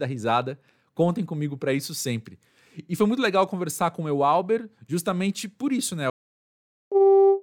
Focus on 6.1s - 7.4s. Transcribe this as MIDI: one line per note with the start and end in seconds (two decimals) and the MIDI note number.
6.93 7.32 67